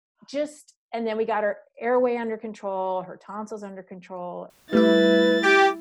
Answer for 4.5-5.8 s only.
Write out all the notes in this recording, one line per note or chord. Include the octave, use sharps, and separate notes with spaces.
G3 A3 E4 B4 E5 A6
G4